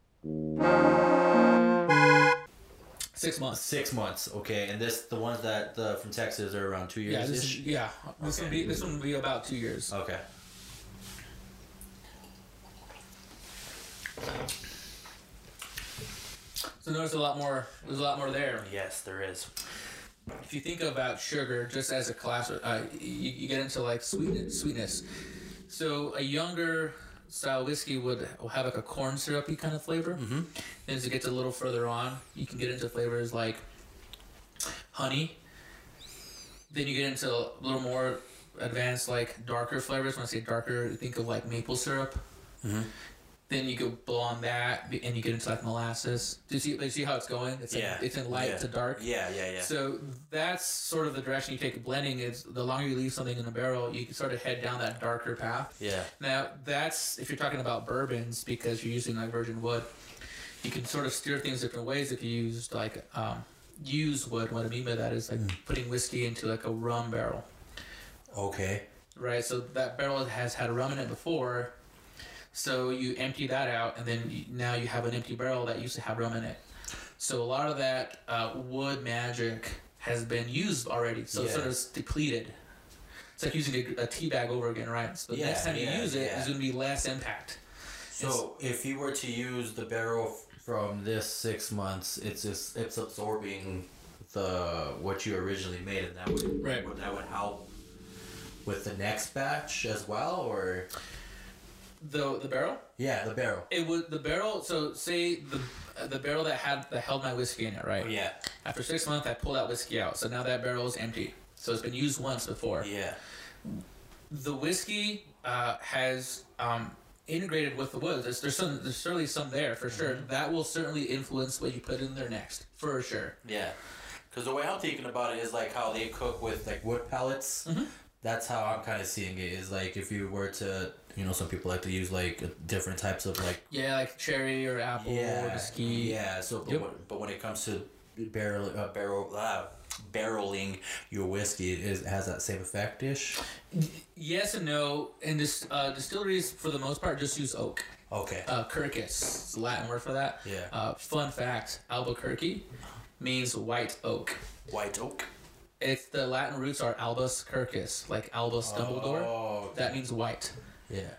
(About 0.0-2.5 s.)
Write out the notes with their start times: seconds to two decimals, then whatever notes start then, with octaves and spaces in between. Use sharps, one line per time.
0.25 D#2
0.59 F3 C#4 D#4
1.34 A#3
1.89 D3 B4 G#5 C6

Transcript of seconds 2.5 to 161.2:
six months. six months, okay, and this the ones that the from Texas are around two years. Yeah. This is, yeah. This Okay. would be this one would be about two years. Okay. So notice a lot more. There's a lot more there. Yes, there is. If you think about sugar just as a class, uh, you, you get into like sweetness. Sweetness. So a younger style whiskey would have like a corn syrupy kind of flavor. Mm-hmm. And as it gets a little further on, you can get into flavors like honey. Then you get into a little more advanced, like darker flavors. When I say darker, think of like maple syrup. Then you go below on that, and you get into like molasses. Do you see? Do you see how it's going? It's like, Yeah. it's in light Yeah. to dark. Yeah, yeah, yeah. So that's sort of the direction you take blending. Is the longer you leave something in the barrel, you can sort of head down that darker path. yeah. Now that's if you're talking about bourbons because you're using like virgin wood, you can sort of steer things different ways. If you use like um, use wood, what I mean by that is like putting whiskey into like a rum barrel, Okay. right? So that barrel has had rum in it before. So you empty that out, and then you, now you have an empty barrel that used to have rum in it. So a lot of that uh, wood magic has been used already, so it's sort of depleted. It's like using a, a tea bag over again, right? So the Yeah, next time you use it, yeah. it's going to be less impact. So if you were to use the barrel from this six months, it's just it's absorbing the what you originally made, and that would Right. would that would help with the next batch as well, or The the barrel. Yeah, the barrel. It was the barrel. So say the the barrel that had that held my whiskey in it, right? Yeah. After six months, I pull that whiskey out. So now that barrel is empty. So it's been used once before. Yeah. The whiskey uh, has um, integrated with the wood. There's, there's some. There's certainly some there for sure. That will certainly influence what you put in there next for sure. Yeah. Because the way I'm thinking about it is like how they cook with like wood pellets. Mm-hmm. That's how I'm kind of seeing it. Is like if you were to, you know, some people like to use like different types of like Yeah, like cherry or apple or yeah, whiskey. yeah. So, but, Yep. when, but when it comes to barrel, uh, barrel, uh, barreling your whiskey, it is has that same effect ish. Yes and no. And this uh, distilleries for the most part just use oak. Okay. Uh, Quercus, Latin word for that. Yeah. Uh, fun fact: Albuquerque means white oak. White oak. It's the Latin roots are albus Quercus, like Albus Dumbledore. Oh, okay. That means white. Yeah.